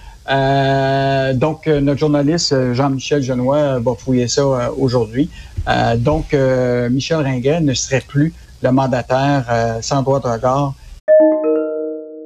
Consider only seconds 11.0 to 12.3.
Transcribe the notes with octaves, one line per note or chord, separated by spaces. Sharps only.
D#5
D#4
F#4
A#4
B4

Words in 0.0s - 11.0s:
Euh, donc, notre journaliste Jean-Michel Genois va fouiller ça aujourd'hui. donc, Michel Ringuet ne serait plus le mandataire sans droit de regard